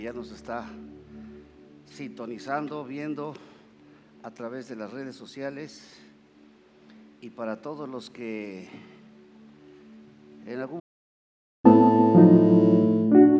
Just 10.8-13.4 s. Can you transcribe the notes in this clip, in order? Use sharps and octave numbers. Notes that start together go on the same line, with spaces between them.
A2 B3 C4 A5
F3 F#3 D#4
D4 F#4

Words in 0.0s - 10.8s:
ya nos está sintonizando, viendo a través de las redes sociales y para todos los que en algún